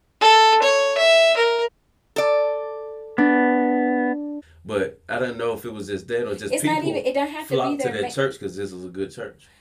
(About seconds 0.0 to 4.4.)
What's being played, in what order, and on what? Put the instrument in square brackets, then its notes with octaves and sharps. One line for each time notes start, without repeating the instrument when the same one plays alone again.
[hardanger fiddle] A4
C#5
E5
A#4
[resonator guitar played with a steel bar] A4 D5
[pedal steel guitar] B3 [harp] D4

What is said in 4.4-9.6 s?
but I didn't know if it was just that or just it's people not even. It doesn't have to be to their. that ma- church because this is a good church.